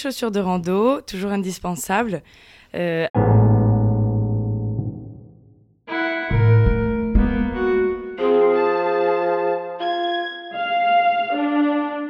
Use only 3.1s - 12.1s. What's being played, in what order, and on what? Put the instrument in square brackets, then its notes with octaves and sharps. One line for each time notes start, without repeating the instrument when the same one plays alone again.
[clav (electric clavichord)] A1 G#2 B3 G#5
[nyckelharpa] E4 F#5
[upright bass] A2 [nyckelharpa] A#4
[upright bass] A3
[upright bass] G#3 [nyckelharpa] A#3 B3
[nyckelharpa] F#4
[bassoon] F3 [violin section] C4 [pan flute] G#4
[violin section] A5
[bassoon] F4 [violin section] G#6
[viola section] F5
D4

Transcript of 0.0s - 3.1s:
chaussures de rando, toujours indispensables, euh,